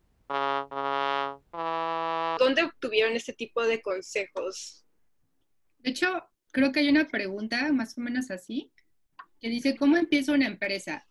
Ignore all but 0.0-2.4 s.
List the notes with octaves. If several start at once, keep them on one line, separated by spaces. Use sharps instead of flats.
C#3
C#3
E3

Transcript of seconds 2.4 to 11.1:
¿Dónde obtuvieron este tipo de consejos? De hecho, creo que hay una pregunta más o menos así, que dice, ¿cómo empiezo una empresa?